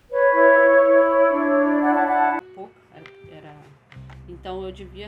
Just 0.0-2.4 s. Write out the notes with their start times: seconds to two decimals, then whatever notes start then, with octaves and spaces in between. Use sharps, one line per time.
0.10 B4 C#5
0.34 E4 C#5
0.58 E4
0.83 E4
1.09 C#5
1.32 D4
1.57 E4
1.70 D5
1.82 E4 D5 F#5
1.95 F#5 A5
2.06 E4 F#5 A5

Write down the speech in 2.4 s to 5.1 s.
pouca, era, era, então eu devia